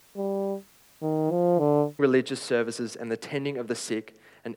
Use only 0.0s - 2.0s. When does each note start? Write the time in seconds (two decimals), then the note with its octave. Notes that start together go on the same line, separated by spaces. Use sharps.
0.17 G3
1.02 D#3
1.31 F3
1.59 D3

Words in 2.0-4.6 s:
religious services and the tending of the sick and